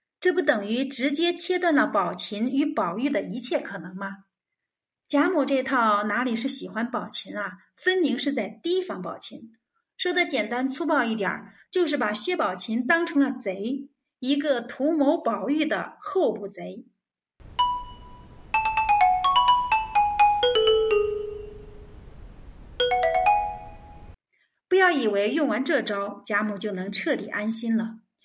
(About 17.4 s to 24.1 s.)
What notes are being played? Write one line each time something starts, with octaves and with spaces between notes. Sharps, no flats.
B5
A5
A5
A5
G#5
F#5
C#6
B5
B5
A5
G#5
G#5
B4
A4
A4
G#4
B4
F#5
E5
F#5
G#5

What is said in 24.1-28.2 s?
不要以为用完这招，贾母就能彻底安心了。